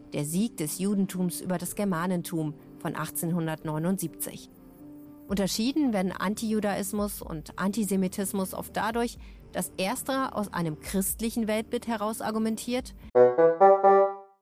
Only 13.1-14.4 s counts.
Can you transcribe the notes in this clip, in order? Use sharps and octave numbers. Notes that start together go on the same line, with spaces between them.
B2
E3
G3
G3